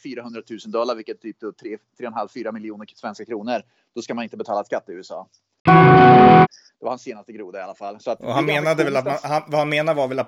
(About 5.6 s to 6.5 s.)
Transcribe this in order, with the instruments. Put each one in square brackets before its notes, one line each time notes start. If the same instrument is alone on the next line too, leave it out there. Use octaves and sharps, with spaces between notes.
[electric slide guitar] E3 [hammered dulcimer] F#4
[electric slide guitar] C#3
B3
G#3
E3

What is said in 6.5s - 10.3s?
Det var hans senaste groda i alla fall. Så att, och han menade väl att man, han, vad han menade var väl att